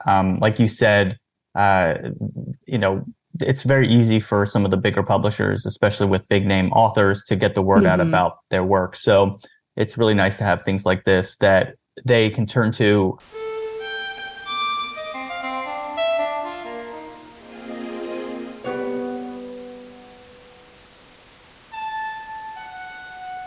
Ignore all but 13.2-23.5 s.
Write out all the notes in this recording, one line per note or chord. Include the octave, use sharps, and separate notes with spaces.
A4
G5
D6
D#5
C4
F5
C4
D4
E5
D4
F4
A#3
D#4
A#3 C4 F4 G#4 D#5
G3 B3 C#5
A5
F#5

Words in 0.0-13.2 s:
Um, like you said, uh, you know, it's very easy for some of the bigger publishers, especially with big name authors, to get the word mm-hmm. out about their work. So it's really nice to have things like this that they can turn to.